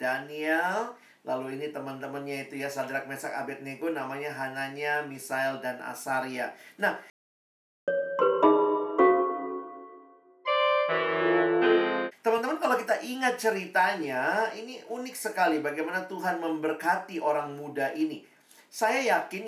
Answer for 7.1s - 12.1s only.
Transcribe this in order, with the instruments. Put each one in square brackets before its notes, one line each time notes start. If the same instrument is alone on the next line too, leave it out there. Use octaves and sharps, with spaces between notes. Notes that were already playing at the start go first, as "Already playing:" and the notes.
[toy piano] C#5
G4 B4 C5 C6
D#4 G#4 D#5 E5 B5
C#4 F#4 A4 C5 F5 C#6
[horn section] C5 D5 C6
F#2 E3
[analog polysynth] F4 A4
[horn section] F3 G#3 C4